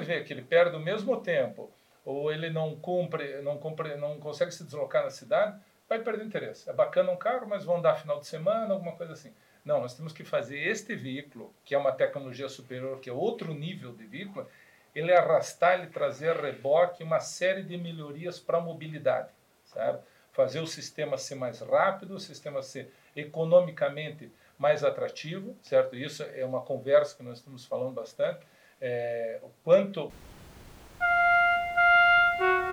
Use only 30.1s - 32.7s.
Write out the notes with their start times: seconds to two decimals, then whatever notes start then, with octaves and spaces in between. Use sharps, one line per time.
31.02 F5
31.77 F5
32.40 F#4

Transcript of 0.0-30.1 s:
vê que ele perde o mesmo tempo ou ele não cumpre, não cumpre, não consegue se deslocar na cidade, vai perder interesse. É bacana um carro, mas vão dar final de semana, alguma coisa assim. Não, nós temos que fazer este veículo, que é uma tecnologia superior, que é outro nível de veículo, ele arrastar, ele trazer reboque uma série de melhorias para a mobilidade, sabe? Fazer o sistema ser mais rápido, o sistema ser economicamente mais atrativo, certo? Isso é uma conversa que nós estamos falando bastante é, o quanto,